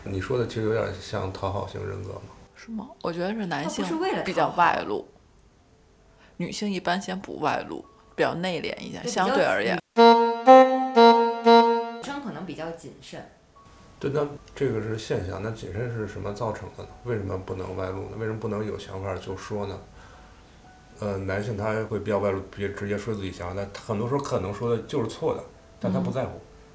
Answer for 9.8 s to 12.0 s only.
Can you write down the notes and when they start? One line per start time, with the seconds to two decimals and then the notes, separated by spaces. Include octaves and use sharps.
9.97 A#3
10.47 C4
10.96 A#3
11.46 A#3